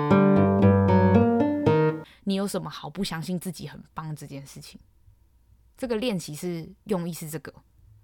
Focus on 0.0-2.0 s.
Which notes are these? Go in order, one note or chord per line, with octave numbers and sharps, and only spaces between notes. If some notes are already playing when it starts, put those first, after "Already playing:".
Already playing: D3
G3
G2
G2
F#3
A#3
D4
D#3